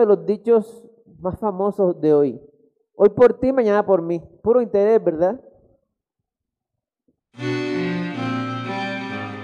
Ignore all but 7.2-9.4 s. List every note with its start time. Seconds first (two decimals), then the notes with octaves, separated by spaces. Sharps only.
7.36 B2 D4 F#4
7.75 F3
8.15 A#2 C4
8.66 G3
9.10 G#2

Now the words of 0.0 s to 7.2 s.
de los dichos más famosos de hoy? Hoy por ti, mañana por mí. Puro interés, ¿verdad?